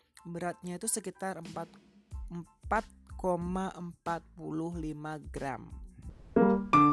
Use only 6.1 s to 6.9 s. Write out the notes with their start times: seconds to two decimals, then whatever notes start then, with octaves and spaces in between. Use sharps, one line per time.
6.36 G3 A#3
6.73 D3 D6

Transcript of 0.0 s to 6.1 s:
beratnya itu sekitar 4,45 gram.